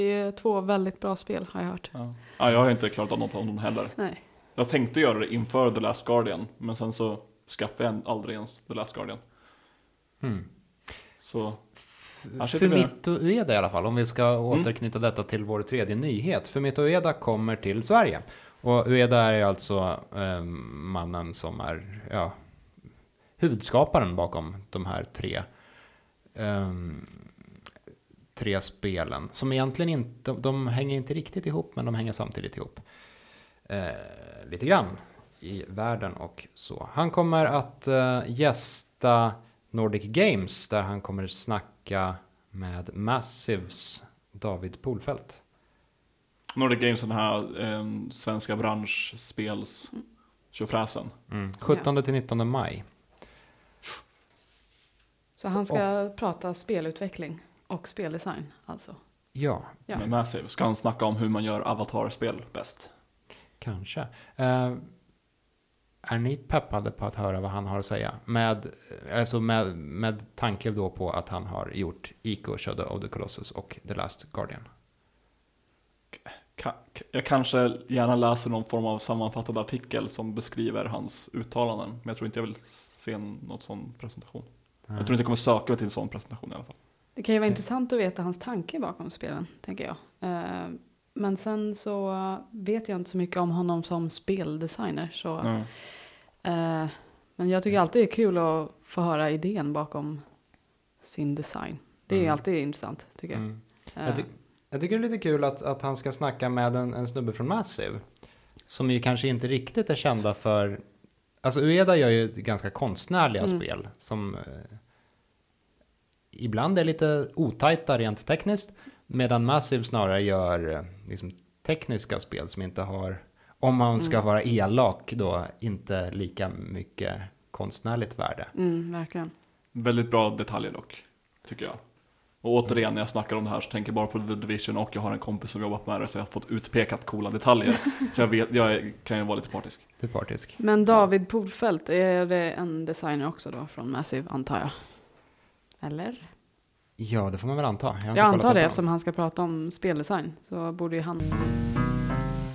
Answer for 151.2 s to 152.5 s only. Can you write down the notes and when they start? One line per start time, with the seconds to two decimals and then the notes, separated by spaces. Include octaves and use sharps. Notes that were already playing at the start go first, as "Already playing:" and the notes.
Already playing: F#1 F#2 D#3
151.32 A2
151.40 A#2
151.75 F#1 F#2 B2 D#3
152.10 C3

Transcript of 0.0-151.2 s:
är två väldigt bra spel har jag hört. Ja. Ja, jag har inte klarat av något av dem heller. Nej. Jag tänkte göra det inför The Last Guardian, men sen så skaffade jag aldrig ens The Last Guardian. Mm. Så. Fumito Ueda i alla fall, om vi ska återknyta detta till vår tredje nyhet. Fumito Ueda kommer till Sverige. Och Ueda är alltså eh, mannen som är ja, huvudskaparen bakom de här tre, ehm, tre spelen. Som egentligen inte, de hänger inte riktigt ihop, men de hänger samtidigt ihop. Eh, lite grann i världen och så. Han kommer att eh, gästa Nordic Games där han kommer snacka med Massives David Polfelt. Nordic Games, den här eh, svenska branschspels tjofräsen. Mm. 17 till 19 maj. Så han ska prata spelutveckling och speldesign alltså. Ja, Ja. Med Massive ska han snacka om hur man gör avatarspel bäst. Kanske. Eh, är ni peppade på att höra vad han har att säga? Med, alltså med, med tanke då på att han har gjort Ico, Shadow of the Colossus och The Last Guardian. Ka- Jag kanske gärna läser någon form av sammanfattad artikel som beskriver hans uttalanden, men jag tror inte jag vill se en något sån presentation. Jag tror inte jag kommer söka mig till en sån presentation i alla fall. Det kan ju vara Nej. intressant att veta hans tanke bakom spelen, tänker jag. Eh, Men sen så vet jag inte så mycket om honom som speldesigner. Så, Mm. eh, men jag tycker alltid det är kul att få höra idén bakom sin design. Det är Mm. alltid intressant, tycker jag. Mm. Eh, Jag, ty- jag tycker det är lite kul att, att han ska snacka med en, en snubbe från Massive. Som ju kanske inte riktigt är kända för... Alltså Ueda gör ju ganska konstnärliga Mm. spel som eh, ibland är lite otajta rent tekniskt. Medan Massive snarare gör eh, liksom, tekniska spel som inte har, om man ska Mm. vara elak då, inte lika mycket konstnärligt värde. Mm, verkligen. Väldigt bra detaljer dock, tycker jag. Och återigen, när jag snackar om det här så tänker jag bara på The Division och jag har en kompis som jobbat med det så jag har fått utpekat coola detaljer. så jag, vet, jag kan ju vara lite partisk. Du är partisk. Men David Polfelt, är det en designer också då från Massive antar jag? Eller? Ja, det får man väl anta. Jag, Jag antar det eftersom han ska prata om speldesign. Så borde ju han